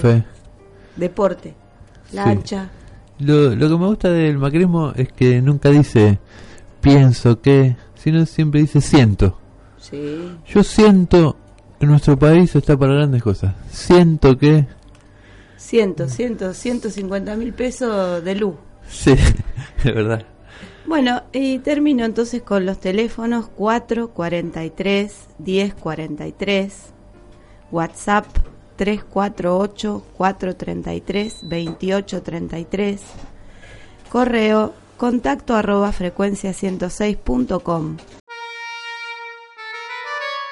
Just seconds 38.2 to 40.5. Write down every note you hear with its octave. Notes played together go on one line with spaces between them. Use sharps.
A#4
A4
A#4
B4
D5
C#5